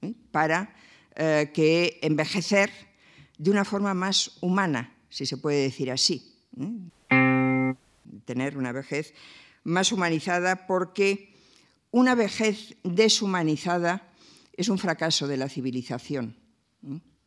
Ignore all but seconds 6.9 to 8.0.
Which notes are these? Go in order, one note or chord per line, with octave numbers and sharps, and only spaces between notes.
C3 C4